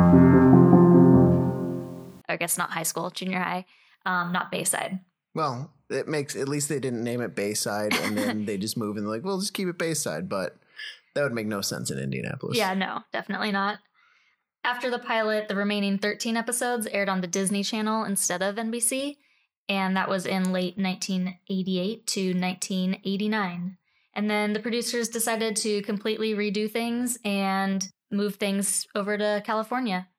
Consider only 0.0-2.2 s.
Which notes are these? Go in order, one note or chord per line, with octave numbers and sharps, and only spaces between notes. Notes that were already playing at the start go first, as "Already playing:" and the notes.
Already playing: F2
C3
C3
F3
F3
C3
F2